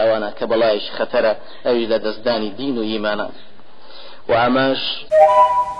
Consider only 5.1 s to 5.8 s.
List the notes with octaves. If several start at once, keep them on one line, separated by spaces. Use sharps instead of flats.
D#5
G5
B5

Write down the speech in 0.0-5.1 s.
ئەوانە کە بەڵایش خەتەرە ئەوی لە دەستدانی دین و ئیمانە و ئەماش